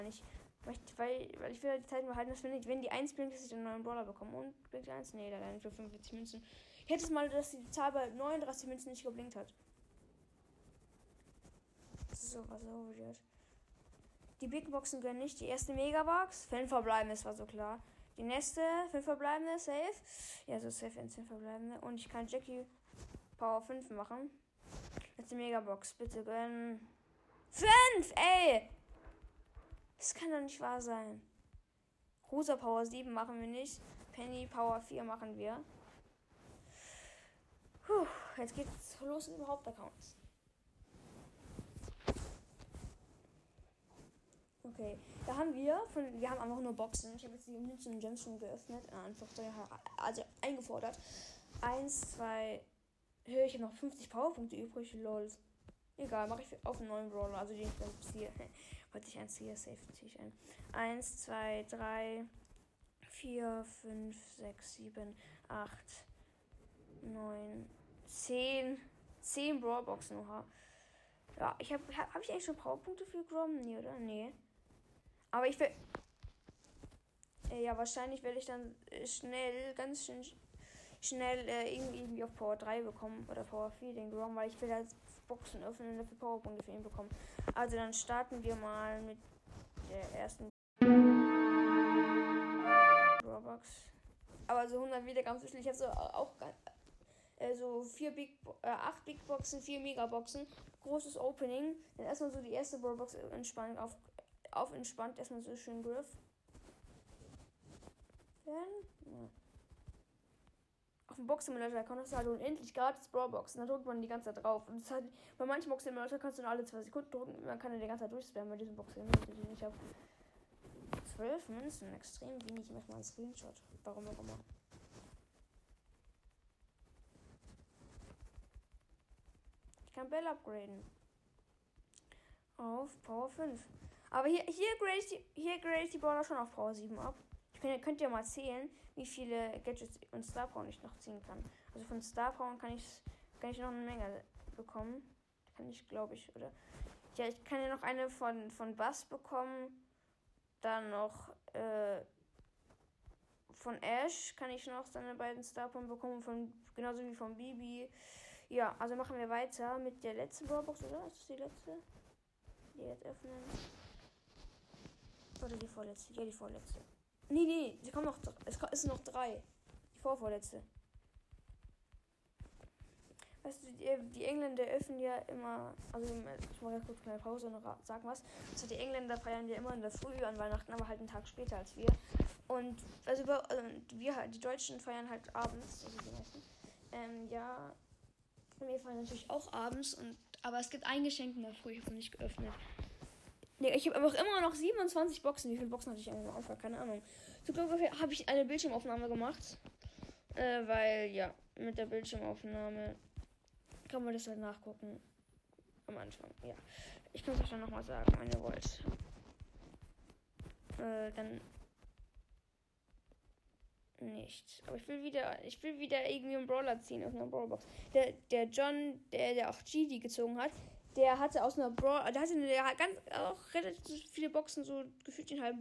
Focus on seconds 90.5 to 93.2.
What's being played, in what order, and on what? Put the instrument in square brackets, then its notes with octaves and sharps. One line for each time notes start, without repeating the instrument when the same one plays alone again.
[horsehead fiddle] A3 D#4 [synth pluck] B3
[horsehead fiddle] D5 F5